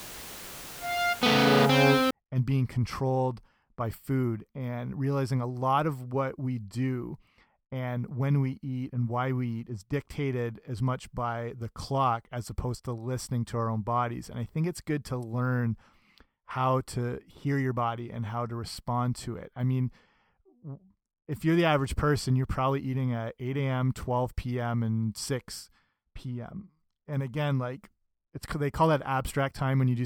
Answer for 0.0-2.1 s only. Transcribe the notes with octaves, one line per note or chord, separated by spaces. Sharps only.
F5
C#3 A3 B3
C4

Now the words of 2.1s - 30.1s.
and being controlled by food and realizing a lot of what we do and when we eat and why we eat is dictated as much by the clock as opposed to listening to our own bodies. And I think it's good to learn how to hear your body and how to respond to it. I mean, if you're the average person, you're probably eating at 8 a.m., 12 p.m., and 6 p.m. And again, like it's they call that abstract time when you do